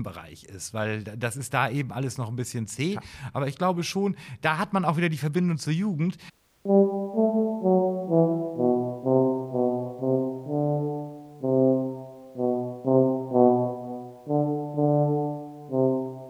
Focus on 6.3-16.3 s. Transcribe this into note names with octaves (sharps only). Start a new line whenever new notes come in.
G3
A3
F#3
E3
B2
C3
B2
C3
D3
C3
B2
C3
B2
D3
D3
C3